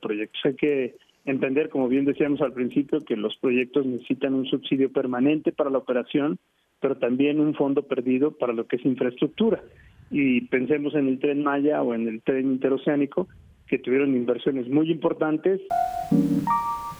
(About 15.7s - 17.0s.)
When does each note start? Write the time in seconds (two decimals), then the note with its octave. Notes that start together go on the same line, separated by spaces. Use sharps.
15.71 F5 F#5
16.11 E3 G3 A#3 C#4 D4
16.47 A#5 D6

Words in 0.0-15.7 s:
proyectos. Hay que entender, como bien decíamos al principio, que los proyectos necesitan un subsidio permanente para la operación, pero también un fondo perdido para lo que es infraestructura y pensemos en el tren Maya o en el tren interoceánico que tuvieron inversiones muy importantes